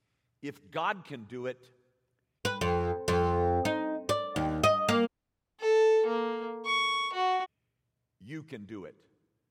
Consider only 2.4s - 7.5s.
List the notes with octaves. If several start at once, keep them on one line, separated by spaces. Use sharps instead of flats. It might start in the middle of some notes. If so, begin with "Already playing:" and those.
B4
F2
F2
D#4
D5
D#2
D#5
A#3
A4
A#3
C#6
F#4